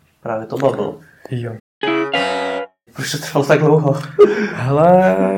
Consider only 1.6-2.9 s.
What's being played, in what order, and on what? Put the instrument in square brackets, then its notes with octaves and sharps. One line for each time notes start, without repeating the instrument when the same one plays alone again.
[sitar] C#3 [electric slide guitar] E4 G#4
[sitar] F#2 C4 C#4 [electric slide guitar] B4 F5